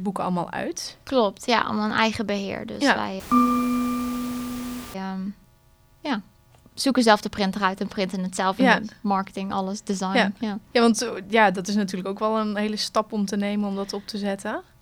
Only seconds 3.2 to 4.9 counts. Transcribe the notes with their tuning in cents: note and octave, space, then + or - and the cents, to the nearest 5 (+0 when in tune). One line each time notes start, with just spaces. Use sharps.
B3 +0 D6 +20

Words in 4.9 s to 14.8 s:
ehm, ja, zoeken zelf de printer uit en printen het zelf. Ja. En doen marketing, alles, design. Ja. Ja. Ja, want eh, ja, dat is natuurlijk ook wel een hele stap om te nemen om dat op te zetten.